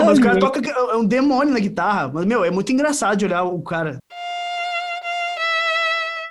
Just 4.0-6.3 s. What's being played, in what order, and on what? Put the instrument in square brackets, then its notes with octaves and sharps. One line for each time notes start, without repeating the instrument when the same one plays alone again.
[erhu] F5
F5
E5